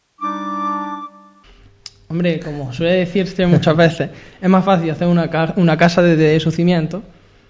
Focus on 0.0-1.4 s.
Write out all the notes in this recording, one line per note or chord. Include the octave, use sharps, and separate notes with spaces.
G3 D4 D#4 D6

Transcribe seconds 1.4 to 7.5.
Hombre, como suele decirse muchas veces, es más fácil hacer una, una casa desde su cimiento,